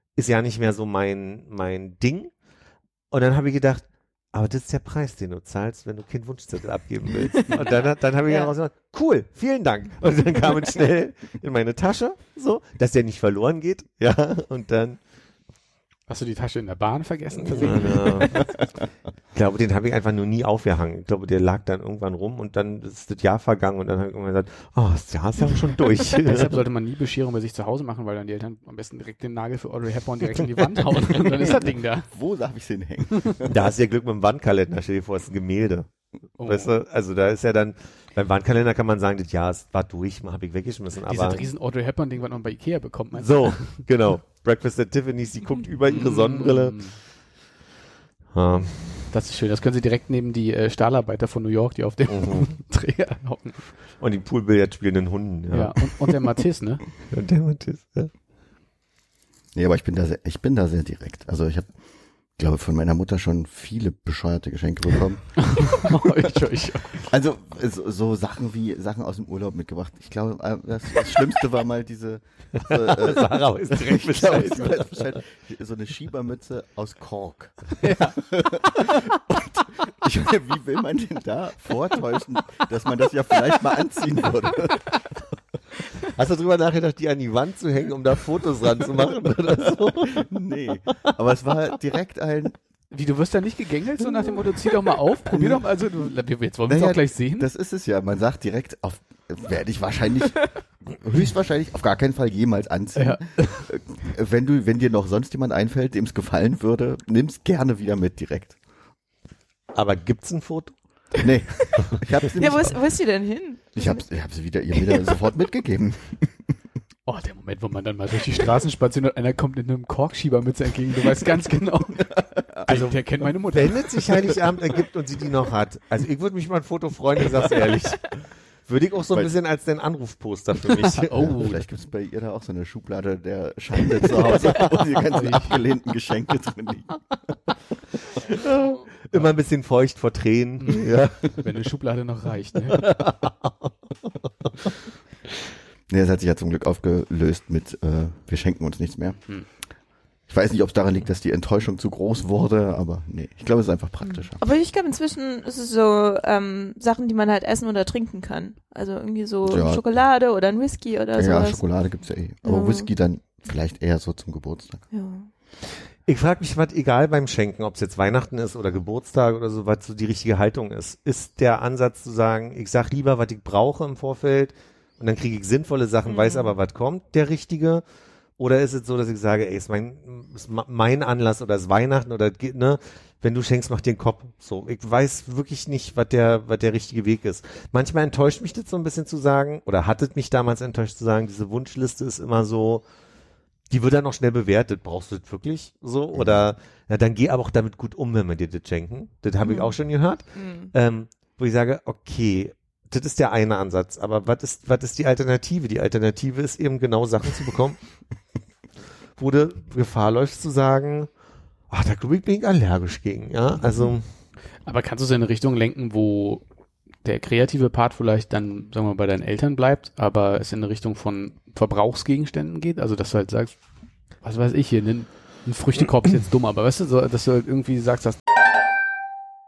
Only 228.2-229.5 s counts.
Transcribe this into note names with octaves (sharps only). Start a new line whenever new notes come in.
A#5
G5
A5
G5